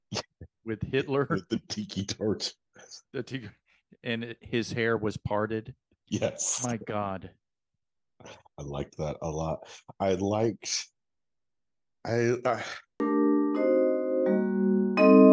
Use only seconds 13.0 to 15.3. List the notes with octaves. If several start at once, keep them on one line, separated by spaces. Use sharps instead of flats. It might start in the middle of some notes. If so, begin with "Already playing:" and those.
Already playing: A3 D4 G4 A#4
C4 D#4 F#4 C5 D#5
G3 A#3 F#4
G3 C4 D#4 A4 D#5